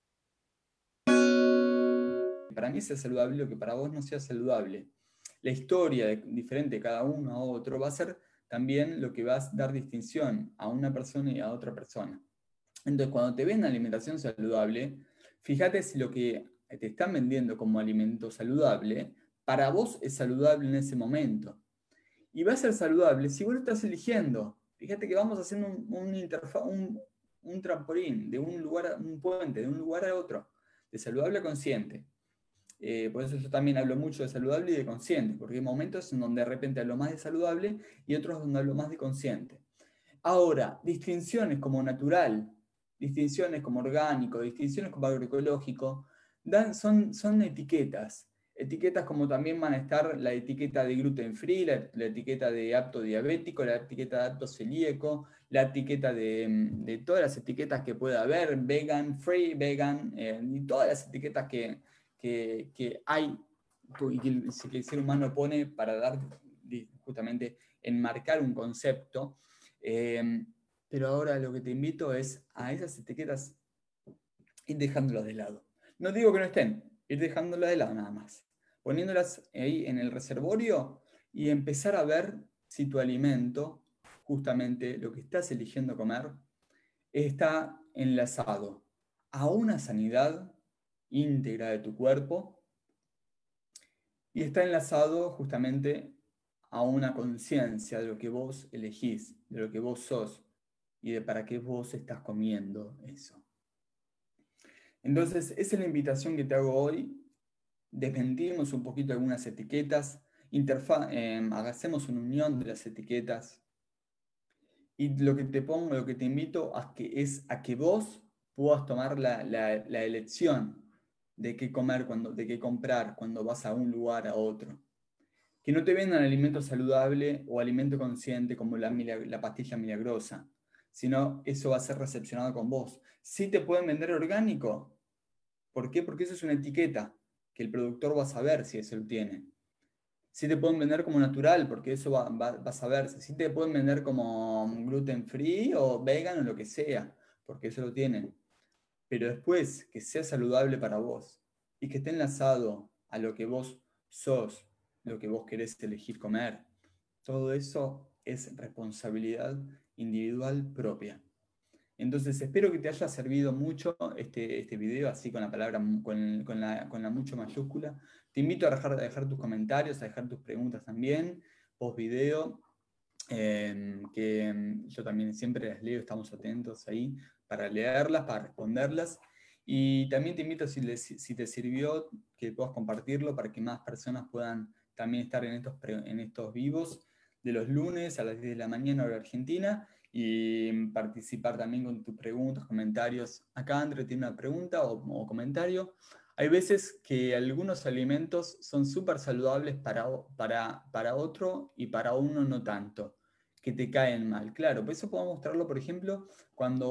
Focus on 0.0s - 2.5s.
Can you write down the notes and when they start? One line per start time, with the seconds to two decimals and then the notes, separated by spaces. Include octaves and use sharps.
1.07 B3 C#4 F#4 D#5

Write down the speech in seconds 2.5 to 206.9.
para mí sea saludable lo que para vos no sea saludable. La historia diferente de cada uno a otro va a ser también lo que va a dar distinción a una persona y a otra persona. Entonces, cuando te ven alimentación saludable, fíjate si lo que te están vendiendo como alimento saludable, para vos es saludable en ese momento. Y va a ser saludable si vos lo estás eligiendo. Fíjate que vamos haciendo un, un, trampolín de un lugar, un puente, de un lugar a otro, de saludable a consciente. Eh, por eso yo también hablo mucho de saludable y de consciente, porque hay momentos en donde de repente hablo más de saludable y otros donde hablo más de consciente. Ahora, distinciones como natural, distinciones como orgánico, distinciones como agroecológico, son, etiquetas. Etiquetas como también van a estar la etiqueta de gluten free, la, etiqueta de apto diabético, la etiqueta de apto celíaco, la etiqueta de, todas las etiquetas que pueda haber, vegan, free, vegan, eh, y todas las etiquetas que, hay y que el, ser humano pone para dar justamente enmarcar un concepto. Eh, pero ahora lo que te invito es a esas etiquetas ir dejándolas de lado. No digo que no estén, ir dejándolas de lado nada más. Poniéndolas ahí en el reservorio y empezar a ver si tu alimento, justamente lo que estás eligiendo comer, está enlazado a una sanidad íntegra de tu cuerpo y está enlazado justamente a una conciencia de lo que vos elegís, de lo que vos sos y de para qué vos estás comiendo eso. Entonces, esa es la invitación que te hago hoy. Desmentimos un poquito algunas etiquetas, eh, hagamos una unión de las etiquetas. Y lo que te pongo, lo que te invito a que es a que vos puedas tomar la, elección de qué comer, cuando, de qué comprar cuando vas a un lugar a otro. Que no te vendan alimento saludable o alimento consciente como la, la pastilla milagrosa sino eso va a ser recepcionado con vos. Si te pueden vender orgánico, ¿por qué? Porque eso es una etiqueta que el productor va a saber si eso lo tiene. Si te pueden vender como natural, porque eso va, a saberse. Si te pueden vender como gluten free o vegan o lo que sea, porque eso lo tienen. Pero después, que sea saludable para vos y que esté enlazado a lo que vos sos, lo que vos querés elegir comer. Todo eso es responsabilidad individual propia. Entonces, espero que te haya servido mucho este, este video, así con la palabra, con, la, mucho mayúscula. Te invito a dejar, a dejar tus comentarios, a dejar tus preguntas también, post video, em, que em, yo también siempre las leo, estamos atentos ahí para leerlas, para responderlas. Y también te invito, si, si te sirvió, que puedas compartirlo para que más personas puedan también estar en estos, en estos vivos de los lunes a las 10 de la mañana hora argentina y participar también con tus preguntas, comentarios. Acá André tiene una pregunta o, comentario. Hay veces que algunos alimentos son súper saludables para, para, para otro y para uno no tanto, que te caen mal. Claro, pues eso podemos mostrarlo, por ejemplo, cuando